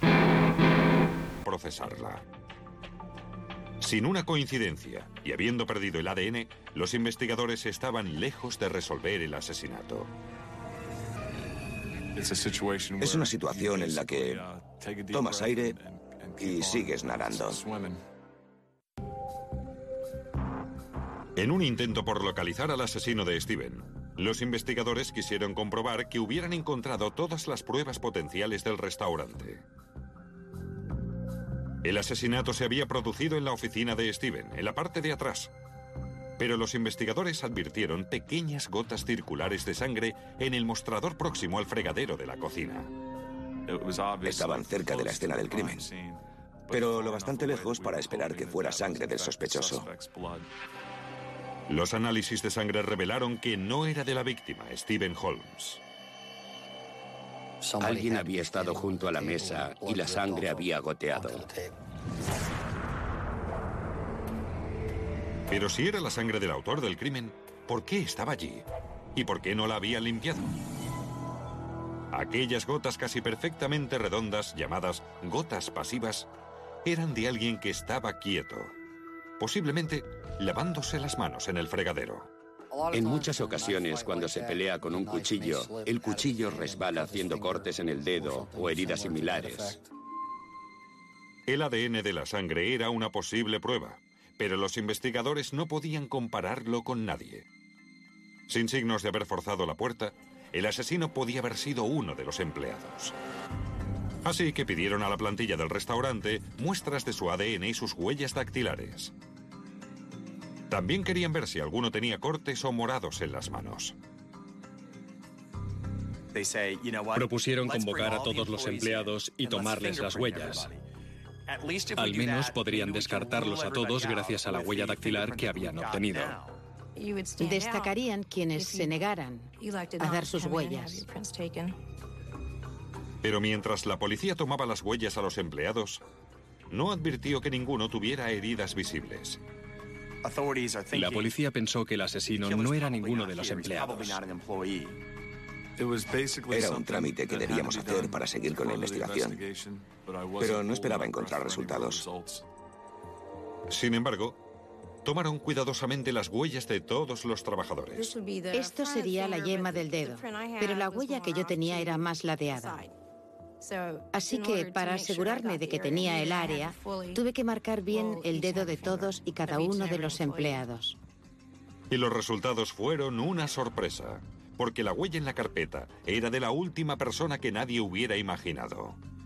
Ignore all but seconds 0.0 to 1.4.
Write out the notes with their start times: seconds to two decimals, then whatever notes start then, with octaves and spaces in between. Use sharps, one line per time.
0.03 E3 G#3 C4
0.59 E3 G#3 C4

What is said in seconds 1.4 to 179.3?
procesarla. Sin una coincidencia y habiendo perdido el ADN, los investigadores estaban lejos de resolver el asesinato. Es una situación en la que tomas aire y sigues nadando. En un intento por localizar al asesino de Steven, los investigadores quisieron comprobar que hubieran encontrado todas las pruebas potenciales del restaurante. El asesinato se había producido en la oficina de Steven, en la parte de atrás. Pero los investigadores advirtieron pequeñas gotas circulares de sangre en el mostrador próximo al fregadero de la cocina. Estaban cerca de la escena del crimen, pero lo bastante lejos para esperar que fuera sangre del sospechoso. Los análisis de sangre revelaron que no era de la víctima, Stephen Holmes. Alguien había estado junto a la mesa y la sangre había goteado. Pero si era la sangre del autor del crimen, ¿por qué estaba allí? ¿Y por qué no la había limpiado? Aquellas gotas casi perfectamente redondas, llamadas gotas pasivas, eran de alguien que estaba quieto, posiblemente lavándose las manos en el fregadero. En muchas ocasiones, cuando se pelea con un cuchillo, el cuchillo resbala haciendo cortes en el dedo o heridas similares. El ADN de la sangre era una posible prueba, pero los investigadores no podían compararlo con nadie. Sin signos de haber forzado la puerta, el asesino podía haber sido uno de los empleados. Así que pidieron a la plantilla del restaurante muestras de su ADN y sus huellas dactilares. También querían ver si alguno tenía cortes o morados en las manos. Propusieron convocar a todos los empleados y tomarles las huellas. Al menos podrían descartarlos a todos gracias a la huella dactilar que habían obtenido. Destacarían quienes se negaran a dar sus huellas. Pero mientras la policía tomaba las huellas a los empleados, no advirtió que ninguno tuviera heridas visibles. La policía pensó que el asesino no era ninguno de los empleados. Era un trámite que debíamos hacer para seguir con la investigación, pero no esperaba encontrar resultados. Sin embargo, tomaron cuidadosamente las huellas de todos los trabajadores. Esto sería la yema del dedo, pero la huella que yo tenía era más ladeada. Así que, para asegurarme de que tenía el área, tuve que marcar bien el dedo de todos y cada uno de los empleados. Y los resultados fueron una sorpresa, porque la huella en la carpeta era de la última persona que nadie hubiera imaginado,